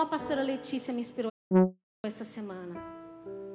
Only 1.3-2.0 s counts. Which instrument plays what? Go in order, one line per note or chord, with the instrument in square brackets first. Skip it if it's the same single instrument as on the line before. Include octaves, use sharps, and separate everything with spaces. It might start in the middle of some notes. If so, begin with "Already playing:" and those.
[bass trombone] F#3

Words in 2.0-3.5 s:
essa semana